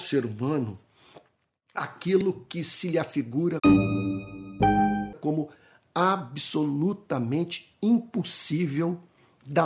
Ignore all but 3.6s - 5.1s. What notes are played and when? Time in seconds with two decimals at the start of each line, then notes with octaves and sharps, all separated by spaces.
3.64 A1 G2 D4 D#6
4.60 A1 G#2 G5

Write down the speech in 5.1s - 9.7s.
como absolutamente impossível da